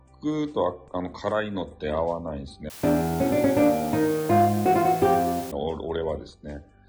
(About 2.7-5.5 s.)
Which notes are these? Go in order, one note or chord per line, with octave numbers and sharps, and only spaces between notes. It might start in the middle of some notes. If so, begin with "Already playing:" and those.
E2 D4
B2 C#4
D4
C#4
D#2 D4
D#3 D#4
G#2 F4
E3 F#4
F4
F#4
F2 G4